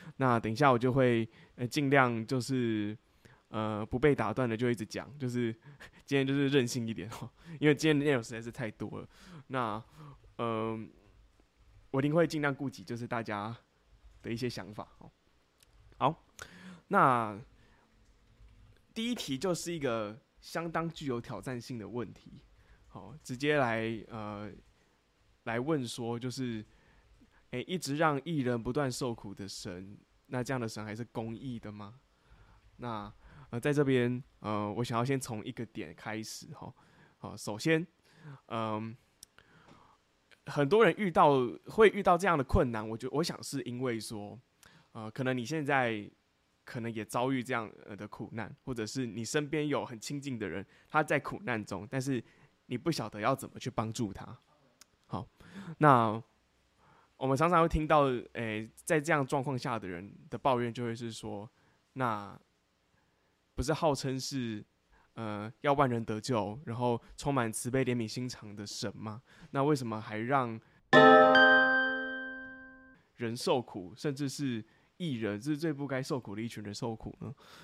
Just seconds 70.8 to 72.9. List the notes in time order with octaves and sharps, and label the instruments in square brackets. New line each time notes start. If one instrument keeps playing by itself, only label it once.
[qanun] C4 D#5 [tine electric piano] A4 A6
[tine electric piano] G6